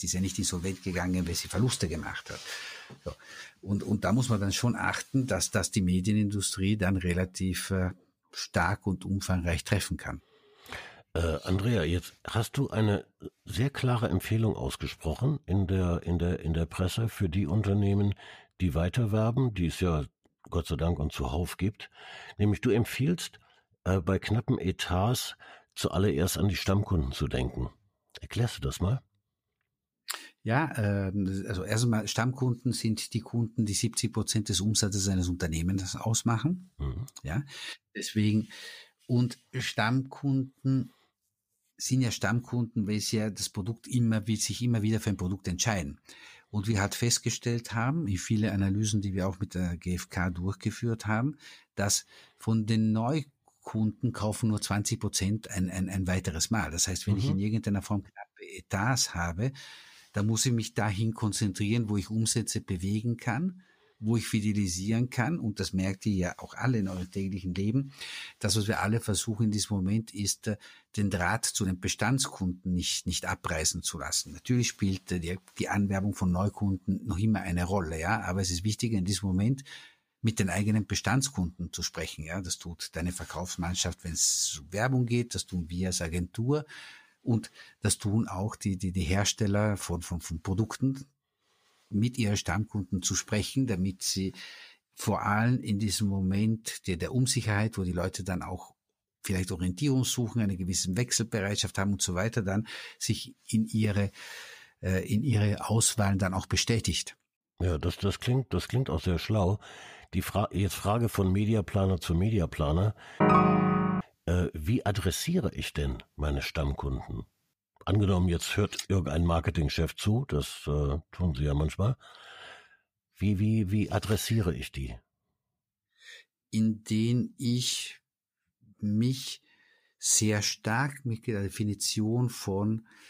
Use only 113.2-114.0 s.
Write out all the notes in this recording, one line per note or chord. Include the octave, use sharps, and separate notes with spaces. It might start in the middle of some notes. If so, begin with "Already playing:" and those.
Already playing: G#2 D#3 F#3 B5
D#6
C#6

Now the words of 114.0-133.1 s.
Äh, wie adressiere ich denn meine Stammkunden? Angenommen, jetzt hört irgendein Marketingchef zu, das äh, tun sie ja manchmal. Wie, wie, wie adressiere ich die? Indem ich mich sehr stark mit der Definition von,